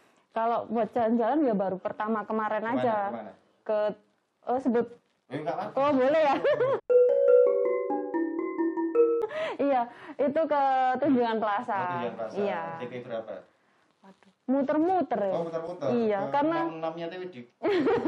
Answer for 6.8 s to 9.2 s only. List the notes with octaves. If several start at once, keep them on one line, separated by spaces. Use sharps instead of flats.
B4
C#5
B4
G4
F#4
D4
E4
F#4
E4
E4
A#4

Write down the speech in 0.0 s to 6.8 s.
Kalau buat jalan-jalan ya baru pertama kemarin Ke mana? aja. Ke mana? Ke oh sebut Eh? Oh boleh ya?